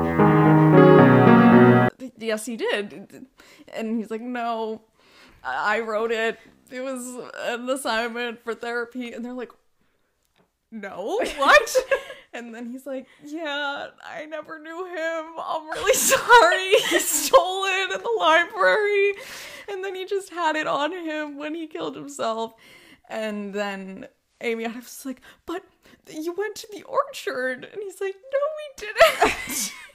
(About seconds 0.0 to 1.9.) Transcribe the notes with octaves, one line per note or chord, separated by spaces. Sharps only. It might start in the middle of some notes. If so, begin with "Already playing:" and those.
Already playing: E2
D#3 G#3
D#3
F#3 C#4 G#4
B2
F#3 A#3
B2